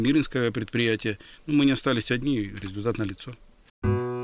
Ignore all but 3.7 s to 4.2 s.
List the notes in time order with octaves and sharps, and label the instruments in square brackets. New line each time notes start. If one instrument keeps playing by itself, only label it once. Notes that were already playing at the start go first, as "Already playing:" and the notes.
[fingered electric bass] G#2 [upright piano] B2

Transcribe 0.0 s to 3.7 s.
миринское предприятие. Ну, мы не остались одни, результат налицо.